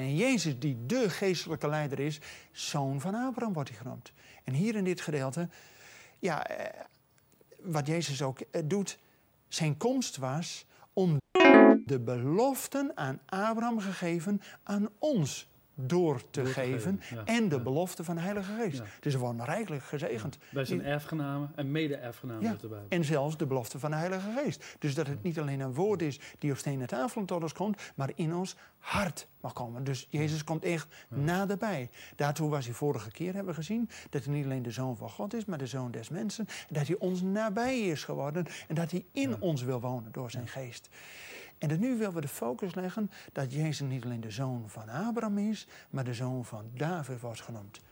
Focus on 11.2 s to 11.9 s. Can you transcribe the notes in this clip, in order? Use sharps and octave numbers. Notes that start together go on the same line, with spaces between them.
A3 C4 C#4 E4 F#4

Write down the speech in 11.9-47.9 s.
de beloften aan Abraham gegeven aan ons door te, Door te geven. geven, ja. En de Ja. belofte van de Heilige Geest. Ja. Dus we worden rijkelijk gezegend. Wij zijn erfgenamen en mede-erfgenamen en zelfs de belofte van de Heilige Geest. Dus dat het niet alleen een woord is die op stenen tafel tot ons komt, maar in ons hart mag komen. Dus Jezus komt echt naderbij. Daartoe was hij vorige keer, hebben we gezien, dat hij niet alleen de Zoon van God is, maar de Zoon des mensen. En dat hij ons nabij is geworden en dat hij in ons wil wonen door zijn geest. En dan nu willen we de focus leggen dat Jezus niet alleen de zoon van Abraham is, maar de zoon van David wordt genoemd.